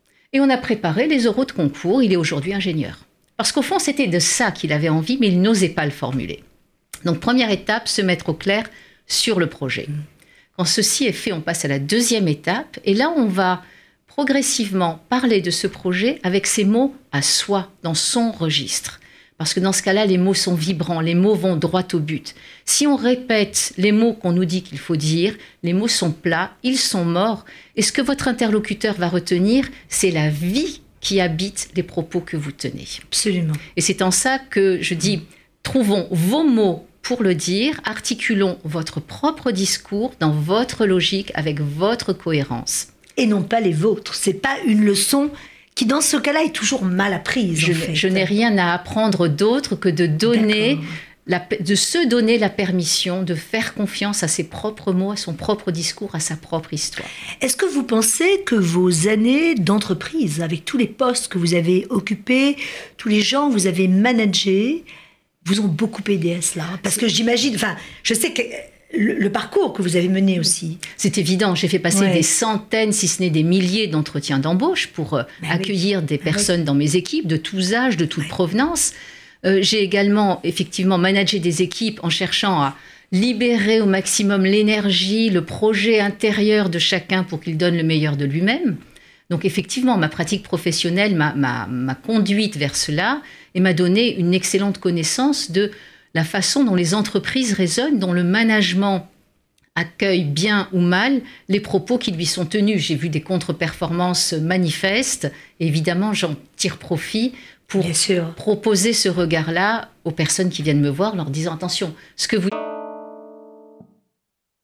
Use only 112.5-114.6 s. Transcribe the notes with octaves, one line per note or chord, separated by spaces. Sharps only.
A3 D4 D#4